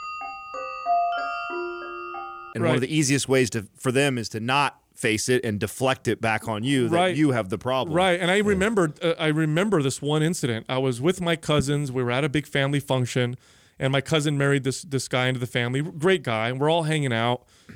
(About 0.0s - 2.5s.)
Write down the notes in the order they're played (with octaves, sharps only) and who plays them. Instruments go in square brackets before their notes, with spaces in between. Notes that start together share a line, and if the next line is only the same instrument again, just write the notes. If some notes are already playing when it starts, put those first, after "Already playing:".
Already playing: [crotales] D#6
[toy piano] G5
[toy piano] C5 [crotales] D6
[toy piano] F5
[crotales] F6
[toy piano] D5 [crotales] D#6
[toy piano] F4
D5
G5